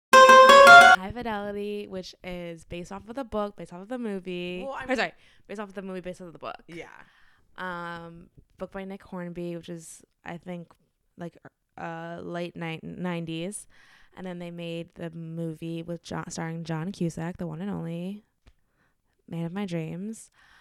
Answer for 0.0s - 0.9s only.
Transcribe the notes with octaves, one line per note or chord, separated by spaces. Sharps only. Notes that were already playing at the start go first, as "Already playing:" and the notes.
C5
C5
C#5
F5
F#5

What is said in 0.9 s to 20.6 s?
High Fidelity, which is based off of the book, based off of the movie. Well, or sorry, based off of the movie, based off of the book. Yeah. Um, book by Nick Hornby, which is I think like uh late nineties, and then they made the movie with John, starring John Cusack, the one and only man of my dreams.